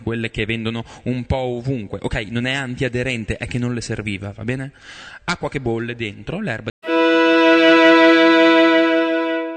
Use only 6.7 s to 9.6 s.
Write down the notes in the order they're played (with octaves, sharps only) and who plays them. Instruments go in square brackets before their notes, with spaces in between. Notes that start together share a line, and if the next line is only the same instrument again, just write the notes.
[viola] E4 B4